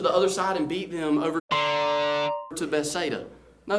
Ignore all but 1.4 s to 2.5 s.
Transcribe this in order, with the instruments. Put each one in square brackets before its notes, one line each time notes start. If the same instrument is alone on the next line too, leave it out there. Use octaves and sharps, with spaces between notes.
[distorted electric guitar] D3 [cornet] D5 [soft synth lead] A#5 [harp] C6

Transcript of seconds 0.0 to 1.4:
the other side and beat them over